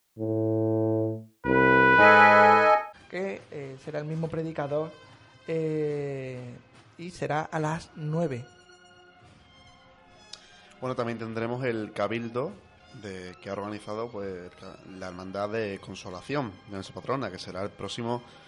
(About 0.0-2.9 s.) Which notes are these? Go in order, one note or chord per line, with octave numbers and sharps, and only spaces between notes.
A2
C2 B4
G#2 A4 D#5 G#5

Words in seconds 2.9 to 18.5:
que eh, será el mismo predicador y será a las 9. Bueno, también tendremos el cabildo de, que ha organizado pues la Hermandad de Consolación de nuestra patrona, que será el próximo